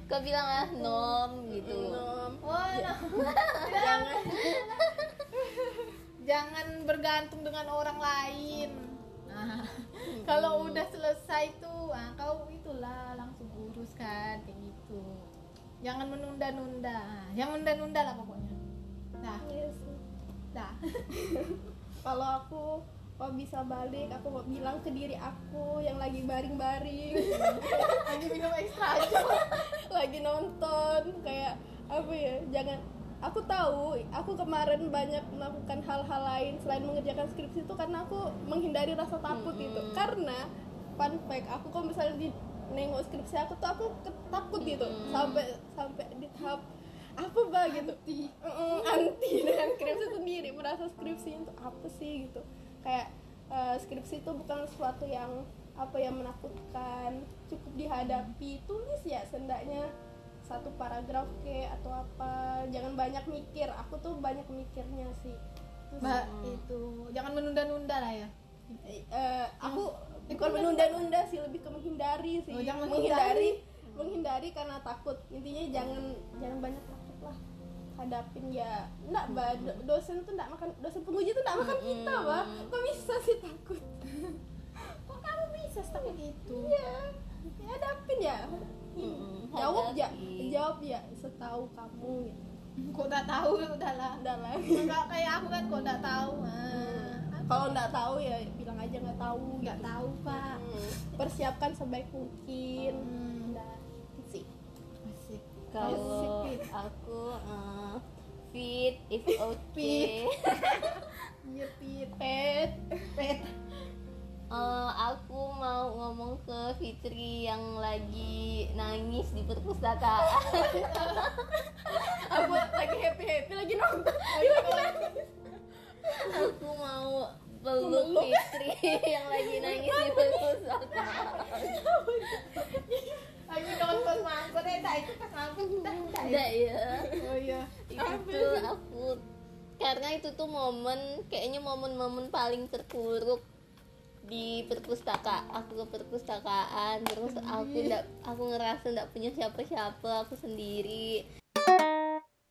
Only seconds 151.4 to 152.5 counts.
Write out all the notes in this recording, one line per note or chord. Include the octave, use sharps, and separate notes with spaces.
D5
F#4
D#4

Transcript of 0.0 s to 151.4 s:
Kau bilang ah nom gitu. Nom. oh no. jangan. Jangan bergantung dengan orang lain. Nah, kalau udah selesai tuh ah, kau itulah langsung urus kan kayak gitu jangan menunda-nunda. Jangan menunda-nunda lah pokoknya. Dah Iya sih. dah kalau aku kalau bisa balik aku mau bilang ke diri aku yang lagi baring-baring. Lagi minum ekstra. Aja lagi nonton kayak apa ya jangan aku tahu aku kemarin banyak melakukan hal-hal lain selain mengerjakan skripsi itu karena aku menghindari rasa takut itu karena fun fact aku kalau misalnya di nengok skripsi aku tuh aku ketakut gitu. Sampai sampai di tahap apa bah gitu. Anti. Anti. Dengan skripsi sendiri merasa skripsi itu apa sih gitu. Kayak eh, skripsi itu bukan sesuatu yang apa yang menakutkan. Cukup dihadapi tulis ya sendaknya satu paragraf ke atau apa. Jangan banyak mikir. Aku tuh banyak mikirnya sih. Terus, mbak itu. Jangan menunda-nunda lah ya. Eh, aku bukan menunda-nunda sih lebih ke menghindari sih. Oh, jangan menghindari. menghindari. Karena takut. Intinya jangan jangan banyak takut lah. Hadapin ya enggak bah do- dosen tuh enggak makan dosen penguji tuh enggak makan kita bah kok bisa sih takut? Kok kamu bisa setakut itu iya. Ya hadapin ya. Mm-mm, jawab ya. Jawab ya setahu kamu gitu. Kok udah tahu? Udahlah udah lah. Nggak kayak aku kan kok udah tahu. Ah, kalau nggak tahu ya bilang aja nggak tahu nggak tahu pak. Hmm, persiapkan sebaik mungkin. Hmm. udah sih. Asik. Kalau Fit. aku eh, fit if okay. Iya pit pet. Pet. Eh, aku mau ngomong ke Fitri yang lagi nangis di perpustakaan. Aku lagi happy happy lagi nonton aku mau peluk Fitri yang lagi nangis di perpustakaan lagi nonton mangkok eh tak itu pas mangkok tak tak. Enggak ya oh iya. Itu tuh aku karena itu tuh momen kayaknya momen-momen paling terpuruk di perpustakaan aku ke perpustakaan terus aku ndak aku ngerasa ndak punya siapa-siapa aku sendiri.